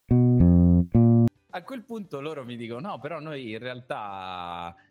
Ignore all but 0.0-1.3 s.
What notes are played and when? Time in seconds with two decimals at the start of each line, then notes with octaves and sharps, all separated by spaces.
0.11 B2
0.40 F2
0.95 A#2